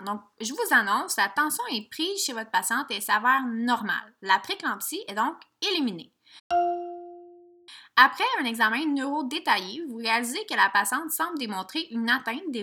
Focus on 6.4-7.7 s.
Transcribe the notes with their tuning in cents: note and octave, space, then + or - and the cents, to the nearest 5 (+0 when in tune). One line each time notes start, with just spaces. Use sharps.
F4 +0 F5 +0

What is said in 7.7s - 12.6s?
Après un examen neuro détaillé, vous réalisez que la patiente semble démontrer une atteinte des